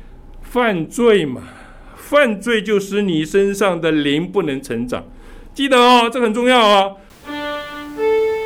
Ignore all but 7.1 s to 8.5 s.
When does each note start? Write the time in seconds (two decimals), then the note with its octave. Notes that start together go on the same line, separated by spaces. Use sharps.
7.25 D4
7.99 A4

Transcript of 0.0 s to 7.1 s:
犯罪嘛，犯罪就使你身上的灵不能成长。记得哦，这很重要哦。